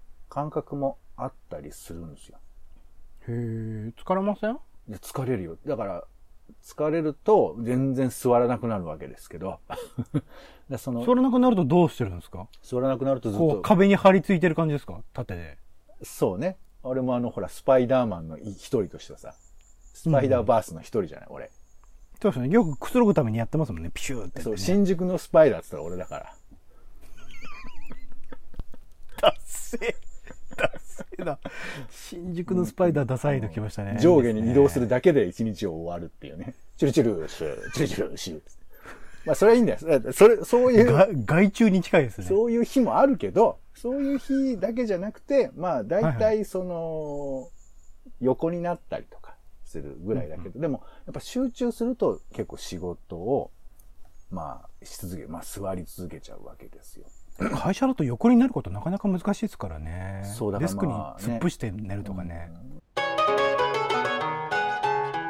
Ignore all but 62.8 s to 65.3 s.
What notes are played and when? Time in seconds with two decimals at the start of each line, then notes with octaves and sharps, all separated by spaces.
62.97 E3 C#5
63.18 D#5
63.27 G#3 C#4
63.38 C#5
63.58 C#3 B4
63.74 A4
63.89 G#3 B3 A4
64.05 C#5
64.21 D#3
64.51 G#3 B3 F#5
64.83 C#3 A5
65.14 E3